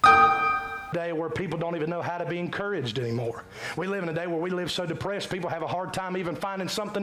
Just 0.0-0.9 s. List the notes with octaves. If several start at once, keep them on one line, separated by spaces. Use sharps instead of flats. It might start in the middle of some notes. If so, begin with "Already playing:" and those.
G5 D#6